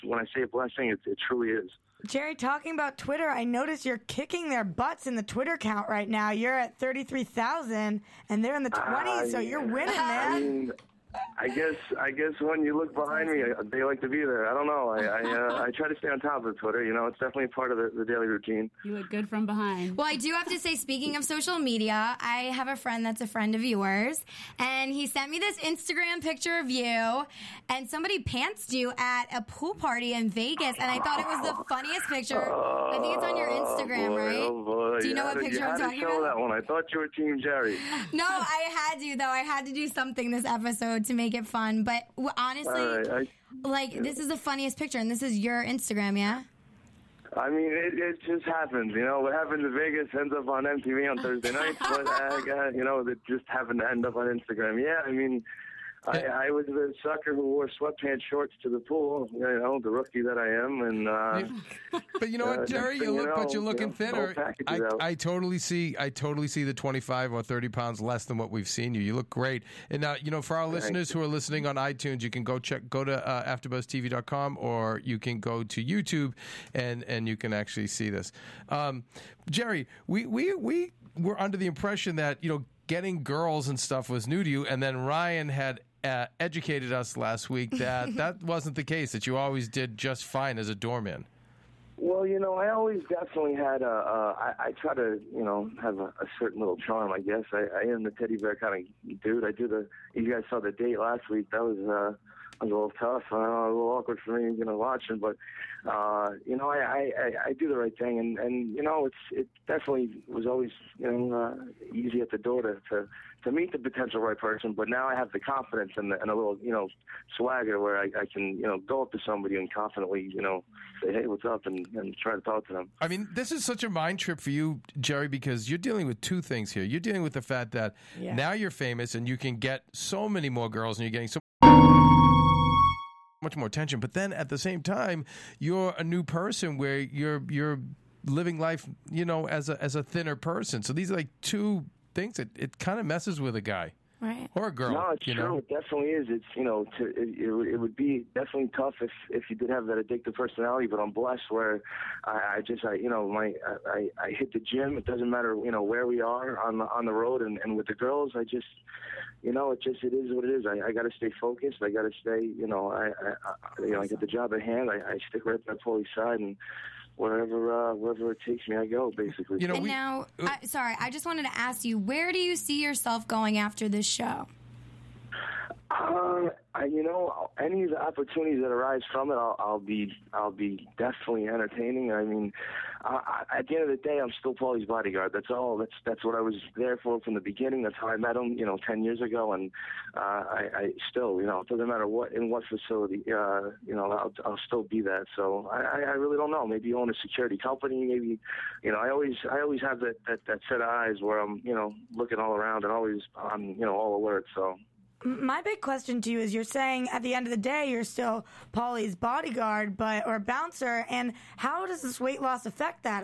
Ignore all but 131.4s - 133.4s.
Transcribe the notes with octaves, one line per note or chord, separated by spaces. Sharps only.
F1 D#3 B3 C4 D4 A#5 C#6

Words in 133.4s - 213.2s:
much more attention. But then at the same time, you're a new person where you're you're living life, you know, as a as a thinner person. So these are like two things that it kind of messes with a guy Right. or a girl. No, it's you true. know, It definitely is. It's you know, to, it, it, would- it would be definitely tough if if you did have that addictive personality. But I'm blessed where I, I just I you know my I, I hit the gym. It doesn't matter you know where we are on the on the road and and with the girls. I just you know it just it is what it is. I, I got to stay focused. I got to stay you know I, I, I you know I get the job at hand. I, I stick right by Paulie's side and. Wherever, uh, wherever it takes me, I go. Basically, You know, And we- now, I, sorry, I just wanted to ask you, where do you see yourself going after this show? Um, I, you know, any of the opportunities that arise from it, I'll, I'll be, I'll be definitely entertaining. I mean, I, I, at the end of the day, I'm still Paulie's bodyguard. That's all. That's that's what I was there for from the beginning. That's how I met him, you know, ten years ago, and uh, I, I still, you know, it doesn't matter what in what facility, uh, you know, I'll, I'll still be that. So I, I really don't know. Maybe own a security company. Maybe, you know, I always, I always have that that, that set of eyes where I'm, you know, looking all around and always on, you know, all alert. So. My big question to you is you're saying at the end of the day you're still Paulie's bodyguard but or bouncer and how does this weight loss affect that?